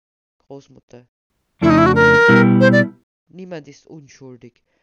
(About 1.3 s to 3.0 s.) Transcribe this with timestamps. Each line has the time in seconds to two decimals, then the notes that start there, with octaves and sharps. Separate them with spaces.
1.61 F2 C#3 F3 A3 D4 E4
1.70 D#4
1.78 E4
1.86 F#4
1.95 A#4
2.28 B2 G3 B3 E4 G4
2.60 C5
2.72 D5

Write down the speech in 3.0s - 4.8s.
Niemand ist unschuldig